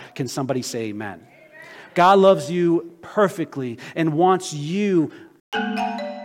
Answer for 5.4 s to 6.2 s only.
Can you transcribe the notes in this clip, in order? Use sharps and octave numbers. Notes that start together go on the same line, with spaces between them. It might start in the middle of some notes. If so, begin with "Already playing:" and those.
G#3 A#3 B3 A4 G#5
F5 F#5 G#5 A#5
D5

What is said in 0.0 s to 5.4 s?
Can somebody say amen? God loves you perfectly and wants you